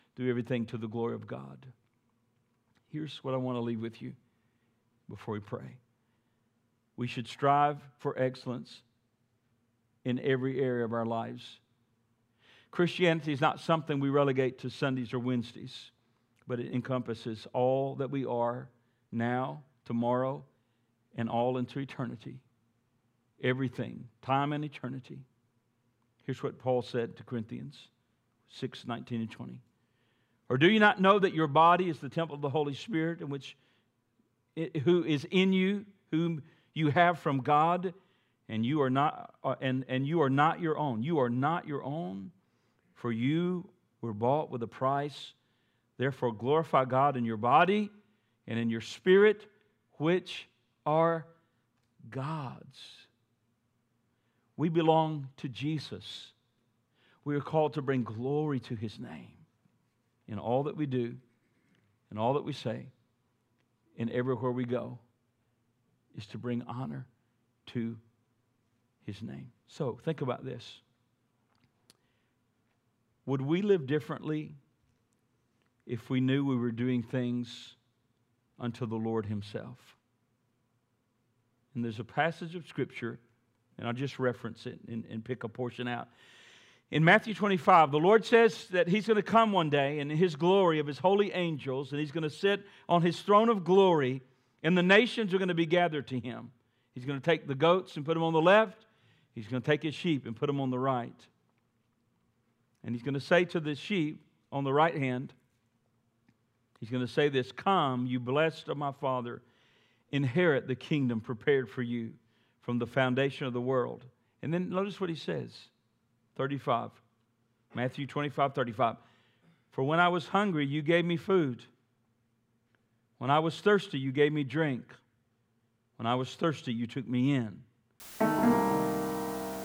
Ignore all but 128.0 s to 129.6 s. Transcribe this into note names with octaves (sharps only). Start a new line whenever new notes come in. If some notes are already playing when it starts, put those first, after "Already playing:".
D#3 A3
C2
A#3
C2
D#3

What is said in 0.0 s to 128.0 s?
do everything to the glory of God. Here's what I want to leave with you before we pray. We should strive for excellence in every area of our lives. Christianity is not something we relegate to Sundays or Wednesdays, but it encompasses all that we are now, tomorrow, and all into eternity. Everything, time and eternity. Here's what Paul said to Corinthians 6 19 and 20. Or do you not know that your body is the temple of the Holy Spirit, in which, who is in you, whom you have from God, and you are not, uh, and, and you are not your own. You are not your own, for you were bought with a price. Therefore, glorify God in your body and in your spirit, which are God's. We belong to Jesus. We are called to bring glory to his name in all that we do, in all that we say, and everywhere we go, is to bring honor to his name. So think about this. Would we live differently if we knew we were doing things unto the Lord Himself? And there's a passage of Scripture, and I'll just reference it and, and pick a portion out in Matthew 25, the Lord says that He's going to come one day in His glory of His holy angels, and He's going to sit on His throne of glory, and the nations are going to be gathered to Him. He's going to take the goats and put them on the left, He's going to take His sheep and put them on the right. And He's going to say to the sheep on the right hand, He's going to say this Come, you blessed of my Father, inherit the kingdom prepared for you from the foundation of the world. And then notice what He says. 35. Matthew 25, 35. For when I was hungry, you gave me food. When I was thirsty, you gave me drink. When I was thirsty, you took me in.